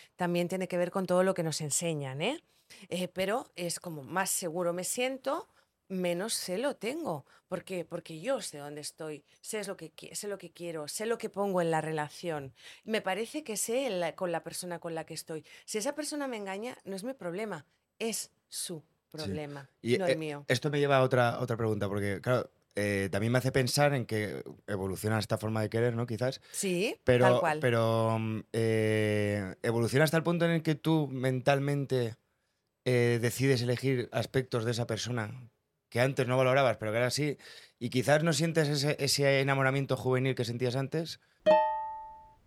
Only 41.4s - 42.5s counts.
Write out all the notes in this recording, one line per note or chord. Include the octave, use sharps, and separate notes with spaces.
D#5 A5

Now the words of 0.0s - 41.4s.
También tiene que ver con todo lo que nos enseñan, ¿eh? Eh, pero es como más seguro me siento, menos celo tengo. ¿Por qué? Porque yo sé dónde estoy, sé lo que, sé lo que quiero, sé lo que pongo en la relación. Me parece que sé la- con la persona con la que estoy. Si esa persona me engaña, no es mi problema, es su problema, Y no eh, el mío. esto me lleva a otra, otra pregunta, porque, claro, eh, también me hace pensar en que evoluciona esta forma de querer, ¿no? Quizás. Sí, Pero, tal cual. pero eh, evoluciona hasta el punto en el que tú mentalmente eh, decides elegir aspectos de esa persona que antes no valorabas, pero que ahora sí, y quizás no sientes ese, ese enamoramiento juvenil que sentías antes,